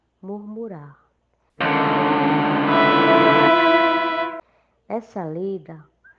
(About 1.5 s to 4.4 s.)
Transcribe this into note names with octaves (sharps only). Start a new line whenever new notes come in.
C#2 D3 D#3 C#4
E4 F4 B4 E5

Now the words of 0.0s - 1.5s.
murmurar.